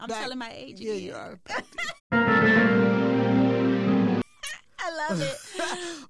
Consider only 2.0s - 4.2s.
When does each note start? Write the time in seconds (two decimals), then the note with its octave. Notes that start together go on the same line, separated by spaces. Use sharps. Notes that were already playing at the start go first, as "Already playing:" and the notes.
2.11 A#2 G3 A#3 C4 A#4
2.27 A3 A4
2.41 A3 A4
2.55 A#3 A#4
3.87 A2 F#3 G#3 B3 G#4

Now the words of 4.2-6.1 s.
I love it.